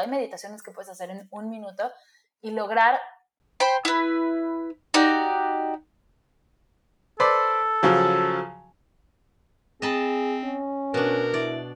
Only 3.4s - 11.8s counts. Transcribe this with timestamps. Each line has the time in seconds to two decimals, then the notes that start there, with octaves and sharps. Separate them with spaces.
3.60 C5 G5 B5
3.85 E4 B4
4.94 D#4 F#4 G4 D5
7.20 A4 B4 C5 D5
7.83 C#3 F3 F#3
9.82 C4 G#4 D#5 A5 B5
10.44 C#4
10.94 B2 D4 A#4
11.34 E4 D5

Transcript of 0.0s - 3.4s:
Hay meditaciones que puedes hacer en un minuto y lograr